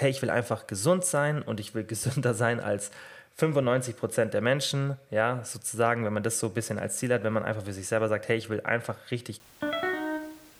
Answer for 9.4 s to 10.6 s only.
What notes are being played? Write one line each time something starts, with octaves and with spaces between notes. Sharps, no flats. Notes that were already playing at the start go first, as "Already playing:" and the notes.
D4
E5
F#4
D#4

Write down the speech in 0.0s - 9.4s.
hey, ich will einfach gesund sein und ich will gesünder sein als 95 Prozent der Menschen, ja, sozusagen, wenn man das so ein bisschen als Ziel hat, wenn man einfach für sich selber sagt, hey, ich will einfach richtig